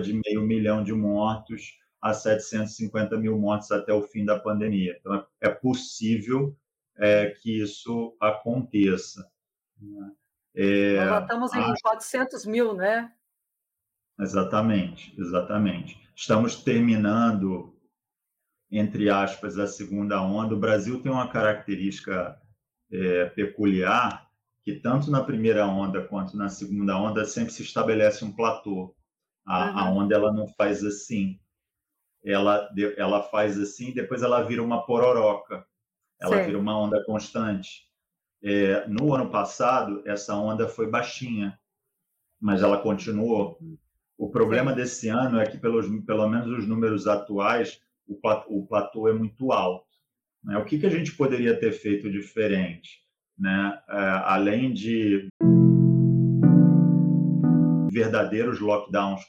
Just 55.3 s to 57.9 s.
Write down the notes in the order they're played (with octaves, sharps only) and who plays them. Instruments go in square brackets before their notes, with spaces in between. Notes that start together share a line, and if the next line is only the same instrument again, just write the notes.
[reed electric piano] C3 F3 A3 E4
D3 F3 B3 D4
E3 B3 D4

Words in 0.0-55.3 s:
de meio milhão de mortos a 750 mil mortos até o fim da pandemia. Então, é possível é, que isso aconteça. É, Nós já estamos em 400 mil, né? Exatamente, exatamente. Estamos terminando, entre aspas, a segunda onda. O Brasil tem uma característica é, peculiar que tanto na primeira onda quanto na segunda onda sempre se estabelece um platô. A, uhum. a onda ela não faz assim, ela ela faz assim, depois ela vira uma pororoca, ela Sim. vira uma onda constante. É, no ano passado essa onda foi baixinha, mas ela continuou. O problema desse ano é que, pelos, pelo menos os números atuais, o, platô, o platô é muito alto. Né? O que, que a gente poderia ter feito diferente? Né? É, além de